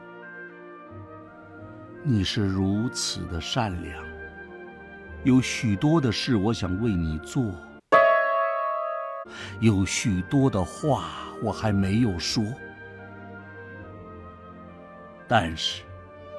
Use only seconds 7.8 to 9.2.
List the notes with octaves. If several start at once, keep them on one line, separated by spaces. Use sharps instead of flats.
C#5 D#5 E5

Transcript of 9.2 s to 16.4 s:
有许多的话。我还没有说，但是，